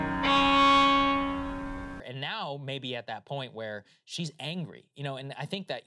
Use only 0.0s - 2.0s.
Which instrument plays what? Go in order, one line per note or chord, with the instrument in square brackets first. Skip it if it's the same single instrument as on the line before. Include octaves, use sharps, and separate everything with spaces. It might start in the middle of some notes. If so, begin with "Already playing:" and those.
Already playing: [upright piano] F#2 D#3
[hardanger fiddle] C#4